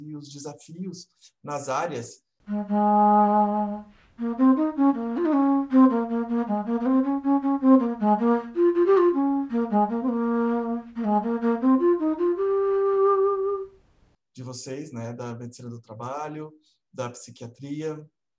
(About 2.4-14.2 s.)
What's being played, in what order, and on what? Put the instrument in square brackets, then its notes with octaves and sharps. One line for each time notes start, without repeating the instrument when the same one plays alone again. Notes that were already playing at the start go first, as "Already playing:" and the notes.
[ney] G#3
G#3
A#3
C4
D#4
C#4
A#3
F4
D#4
C#4
C4
A#3
A#3
A#3
G#3
A#3
A#3
C4
C#4
C#4
C#4
C4
A#3
G#3
A#3
F4
F4
G4
F4
C#4
A#3
G#3
A#3
C4
A#3
A#3
G#3
A#3
A#3
C4
F4
D#4
F4
G4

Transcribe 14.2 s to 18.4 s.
de vocês, né? da medicina do trabalho, da psiquiatria,